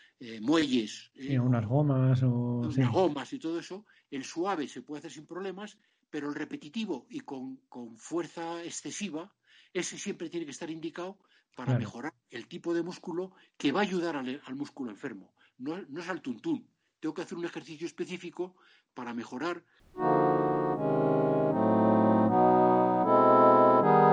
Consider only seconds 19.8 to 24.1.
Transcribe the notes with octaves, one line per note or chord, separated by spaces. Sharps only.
D3 F3 A#3 D#4 F#4
C3 D#3 G#3 C#4
A2 F#3 A3 C4 D#4
B2 F#3 B3 D#4
B2 G#3 C4 E4 A4
D#3 G3 B3 D#4 G#4